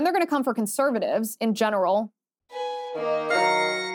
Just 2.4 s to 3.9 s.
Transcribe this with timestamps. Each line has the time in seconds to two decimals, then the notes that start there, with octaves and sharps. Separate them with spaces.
2.51 B4 G#5
2.95 D#3 A#3 D#4
3.30 F#3 F5 A#6 C#7